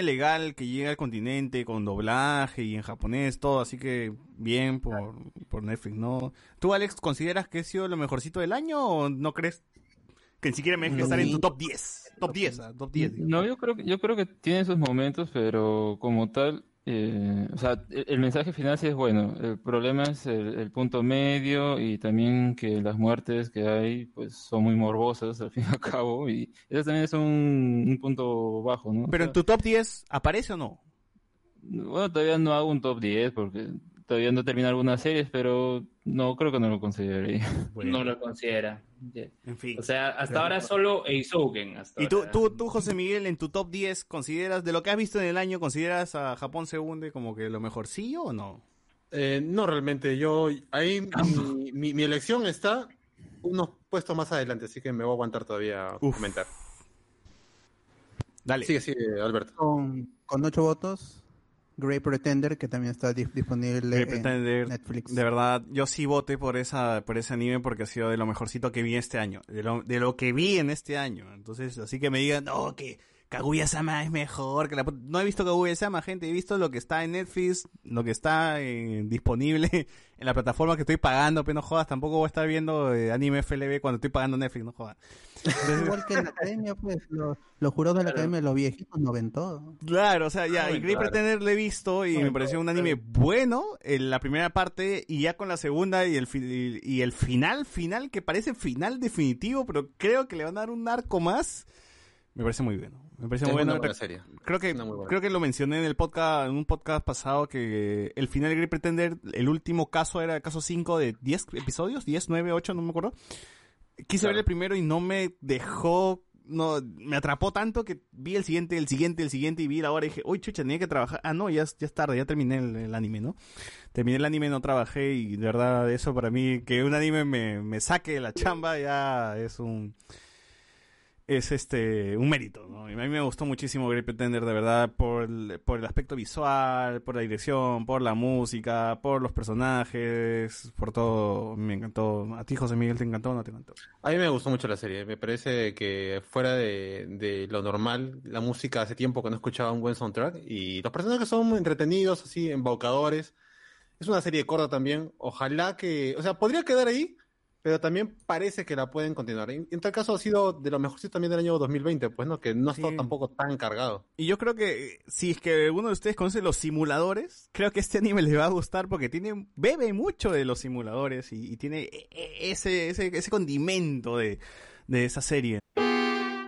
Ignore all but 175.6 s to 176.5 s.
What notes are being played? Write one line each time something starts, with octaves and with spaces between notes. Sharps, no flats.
B3 F4 G4 G#4